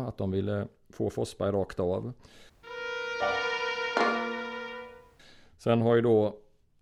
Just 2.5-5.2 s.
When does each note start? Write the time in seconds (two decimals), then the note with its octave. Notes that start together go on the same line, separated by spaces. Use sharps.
2.70 A#4 B4
3.20 D5 F5 F#5
3.97 A#3 F4